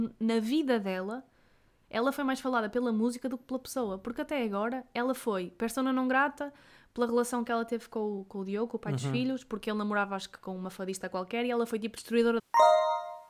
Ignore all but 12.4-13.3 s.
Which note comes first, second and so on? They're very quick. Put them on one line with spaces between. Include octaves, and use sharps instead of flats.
A#5 C6 D#5 F5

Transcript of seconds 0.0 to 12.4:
na vida dela, ela foi mais falada pela música do que pela pessoa, porque até agora ela foi persona não grata pela relação que ela teve com o, com o Diogo, com o pai dos Uhum. filhos, porque ele namorava, acho que com uma fadista qualquer, e ela foi tipo destruidora